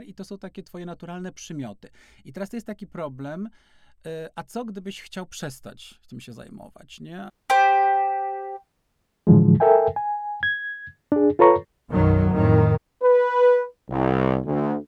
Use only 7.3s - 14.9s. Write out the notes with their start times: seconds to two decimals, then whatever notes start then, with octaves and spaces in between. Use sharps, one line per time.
7.50 G4 C5
9.27 A2 D3 E3 F3 G#3
9.60 A4 A#4 E5 G5 G#5
9.96 G#5
10.43 G#6
11.12 D4 G#4
11.39 F4 A4 B4 C#5 A#5 C#6
11.90 B1 F#2 D#3 F#3
12.32 F2 A2 D#3
13.02 B4
13.89 C2
14.46 D2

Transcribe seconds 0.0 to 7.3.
i to są takie twoje naturalne przymioty. I teraz to jest taki problem, e, a co gdybyś chciał przestać tym się zajmować, nie?